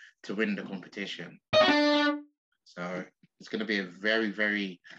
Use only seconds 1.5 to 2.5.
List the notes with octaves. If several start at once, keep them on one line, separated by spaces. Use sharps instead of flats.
D#5
F#4
D4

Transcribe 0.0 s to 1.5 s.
to win the competition.